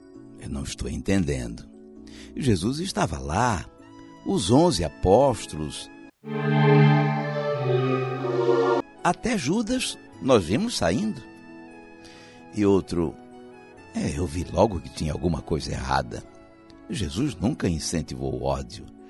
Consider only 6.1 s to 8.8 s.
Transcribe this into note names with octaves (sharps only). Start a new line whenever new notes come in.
D3 A3 G#4 G5 A5 C6
A4 D5
C3 F#4 G4 D#6
C#4 F4 F#4 A#4 D5